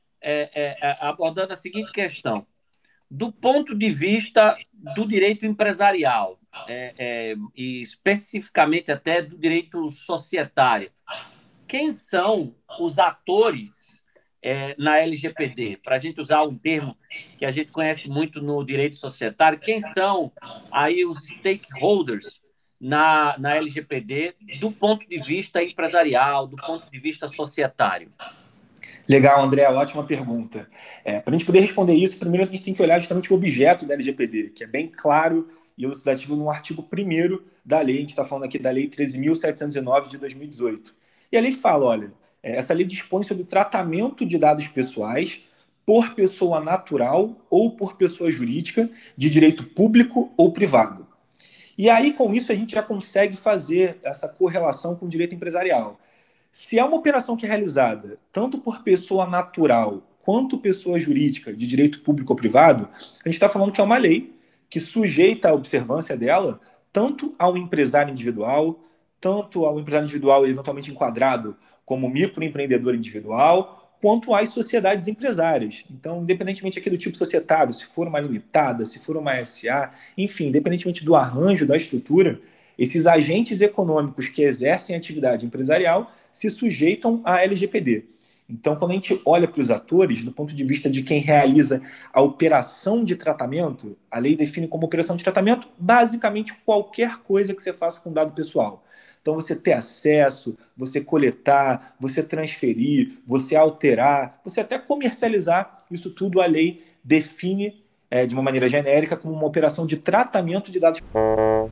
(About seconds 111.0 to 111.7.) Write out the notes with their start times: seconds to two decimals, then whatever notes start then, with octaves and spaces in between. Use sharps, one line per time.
111.15 A2
111.37 A2